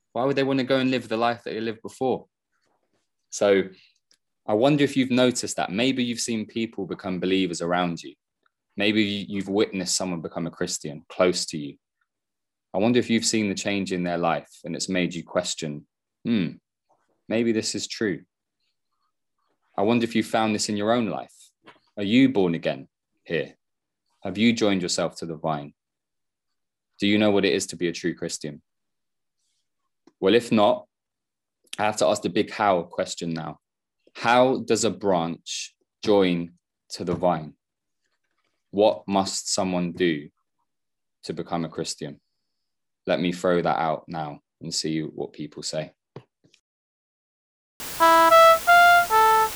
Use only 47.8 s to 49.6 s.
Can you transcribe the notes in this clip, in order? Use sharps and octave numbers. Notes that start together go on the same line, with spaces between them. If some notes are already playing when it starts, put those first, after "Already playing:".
E4
E5
F5
A4